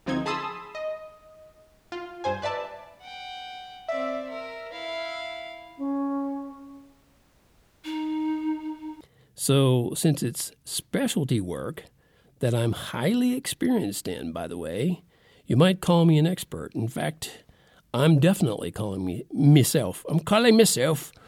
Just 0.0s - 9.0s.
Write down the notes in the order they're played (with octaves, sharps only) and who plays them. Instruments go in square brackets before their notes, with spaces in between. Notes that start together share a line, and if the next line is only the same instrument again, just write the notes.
[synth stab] D2 F3 C4 D#4 G#6
G#4 A5 B5 C6 D#6 E6
D#5
F4
G2 C5 G#5
B4 D5 E5 A5
[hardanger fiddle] F#5 G5
[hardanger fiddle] C4 D5 [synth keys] E5
[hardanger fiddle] A#4
E4 F5
[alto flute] C#4
[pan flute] D#4